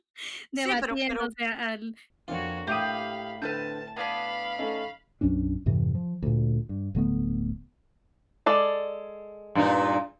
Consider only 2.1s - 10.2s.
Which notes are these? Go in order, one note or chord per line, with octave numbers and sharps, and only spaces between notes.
F2 A#3 D4 F4 F#4 C#5
A2 G4 F5 B5 D#6
D3 C4 B4 A5 F6 G6
B3 D4 F5 A5 B5 G#6 B6
A3 C#4 D#4
B1 F#2 C#4 D4
F2 G#2 C3 E3
F3
D2 A#2
G2
D1 D3 A3 B3
G#3 A4 D5
G2 A#2 D#4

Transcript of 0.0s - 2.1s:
debatiendo en